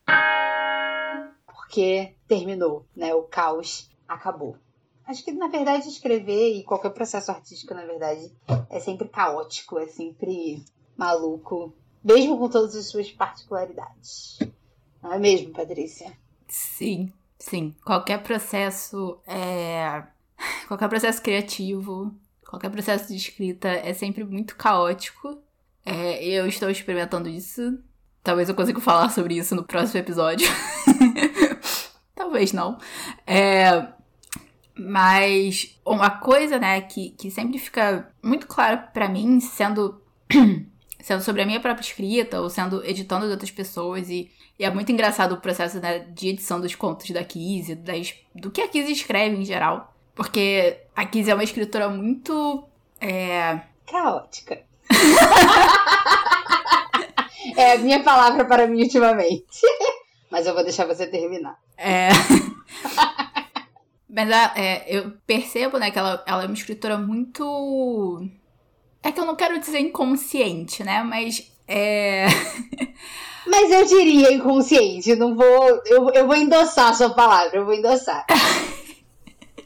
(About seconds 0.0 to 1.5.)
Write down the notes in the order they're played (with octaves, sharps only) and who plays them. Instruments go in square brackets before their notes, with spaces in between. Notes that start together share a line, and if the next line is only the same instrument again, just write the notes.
[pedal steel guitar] C#4 D#4 G#4 G6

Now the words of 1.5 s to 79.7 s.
porque terminou, né? O caos acabou. Acho que, na verdade, escrever e qualquer processo artístico, na verdade, é sempre caótico, é sempre maluco, mesmo com todas as suas particularidades. Não é mesmo, Patrícia? Sim, sim. Qualquer processo é. Qualquer processo criativo, qualquer processo de escrita é sempre muito caótico é, eu estou experimentando isso. Talvez eu consiga falar sobre isso no próximo episódio. Talvez não. É, mas uma coisa, né, que, que sempre fica muito clara para mim, sendo, sendo sobre a minha própria escrita ou sendo editando de outras pessoas, e, e é muito engraçado o processo né, de edição dos contos da Kizzy, das, do que a Kizzy escreve em geral. Porque a Kizzy é uma escritora muito. É... Caótica. é a minha palavra para mim ultimamente. Mas eu vou deixar você terminar. É. Mas é, eu percebo, né, que ela, ela é uma escritora muito. É que eu não quero dizer inconsciente, né? Mas é. Mas eu diria inconsciente, não vou. Eu, eu vou endossar a sua palavra, eu vou endossar.